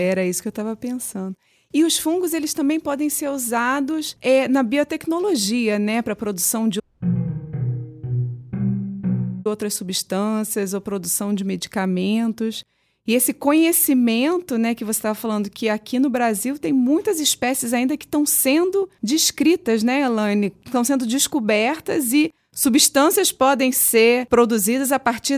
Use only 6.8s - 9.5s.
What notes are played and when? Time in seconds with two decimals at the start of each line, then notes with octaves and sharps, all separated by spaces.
7.02 B2 F3
7.16 E3
7.28 D#3
7.53 B2 D#3
8.03 B2
8.53 B2 G3
9.03 B2 F#3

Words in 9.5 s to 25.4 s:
outras substâncias ou produção de medicamentos. E esse conhecimento, né, que você estava falando, que aqui no Brasil tem muitas espécies ainda que estão sendo descritas, né, Elaine? Estão sendo descobertas e substâncias podem ser produzidas a partir